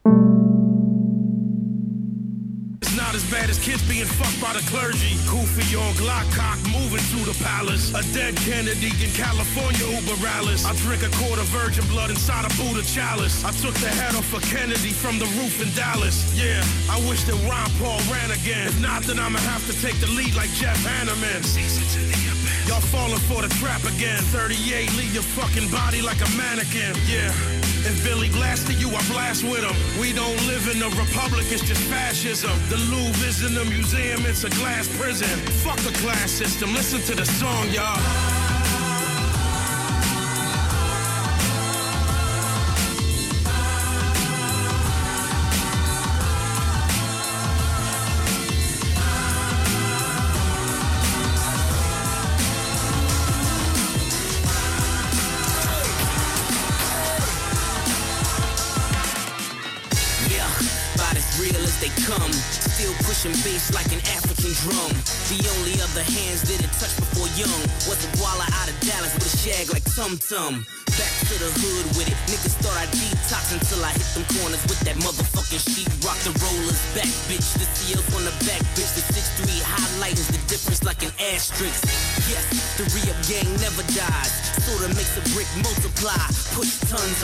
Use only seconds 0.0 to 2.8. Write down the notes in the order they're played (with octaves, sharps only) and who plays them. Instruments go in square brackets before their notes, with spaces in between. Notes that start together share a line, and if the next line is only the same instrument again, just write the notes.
[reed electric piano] B2 G3 A3